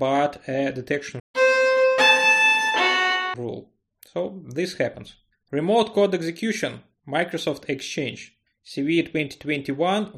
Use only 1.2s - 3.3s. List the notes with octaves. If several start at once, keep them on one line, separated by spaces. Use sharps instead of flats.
C5
A5
F#4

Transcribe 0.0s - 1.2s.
but a detection